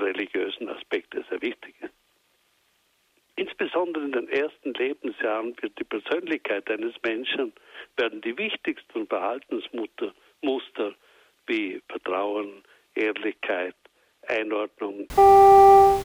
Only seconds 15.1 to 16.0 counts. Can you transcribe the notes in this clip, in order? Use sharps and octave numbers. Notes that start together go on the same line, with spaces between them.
G4